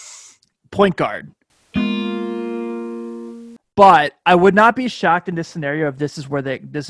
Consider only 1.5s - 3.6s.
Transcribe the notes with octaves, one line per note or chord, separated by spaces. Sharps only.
G#3 A#3 B3 F4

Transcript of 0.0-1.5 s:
point guard.